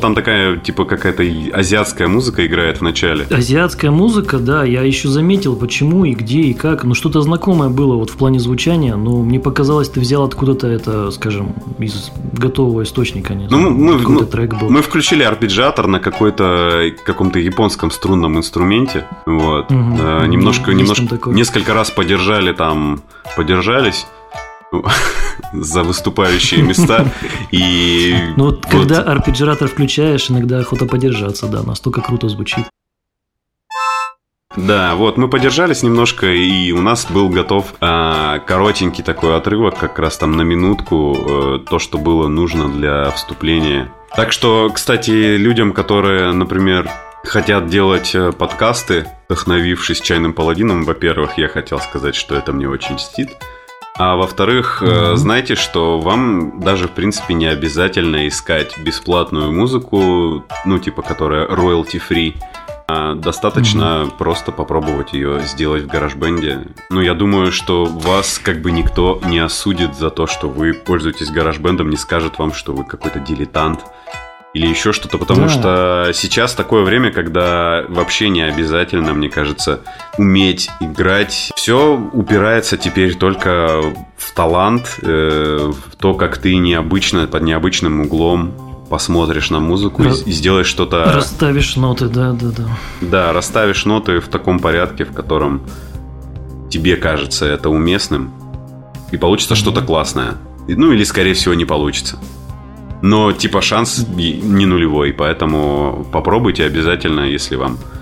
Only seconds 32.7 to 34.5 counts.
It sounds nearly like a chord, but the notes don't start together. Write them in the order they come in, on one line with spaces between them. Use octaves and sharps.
A5 C5 E6